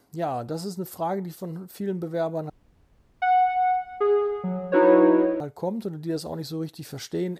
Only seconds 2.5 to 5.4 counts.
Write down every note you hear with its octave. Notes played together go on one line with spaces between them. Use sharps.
F#5
G#4
F#3
D#4 E4 F#4 B4 C#5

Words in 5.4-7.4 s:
halt kommt oder die das auch nicht so richtig verstehen.